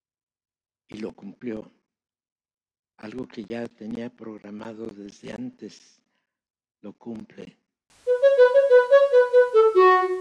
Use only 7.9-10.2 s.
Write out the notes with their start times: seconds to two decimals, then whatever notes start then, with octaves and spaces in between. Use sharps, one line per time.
8.07 B4
8.22 C#5
8.38 B4
8.54 C#5
8.70 B4
8.91 C#5
9.12 B4
9.33 B4
9.54 A4
9.75 F#4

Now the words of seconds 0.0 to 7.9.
y lo cumplió. Algo que ya tenía programado desde antes, lo cumple